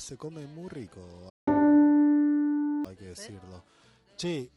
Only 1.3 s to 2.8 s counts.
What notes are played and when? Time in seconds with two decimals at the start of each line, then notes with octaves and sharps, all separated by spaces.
1.47 D4